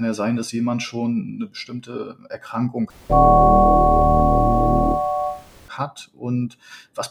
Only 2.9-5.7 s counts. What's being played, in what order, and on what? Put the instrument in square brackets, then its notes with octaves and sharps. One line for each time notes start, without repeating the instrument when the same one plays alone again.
[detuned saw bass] D#1 [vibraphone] D5 F#5 C#6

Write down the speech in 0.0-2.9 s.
ja sein, dass jemand schon eine bestimmte Erkrankung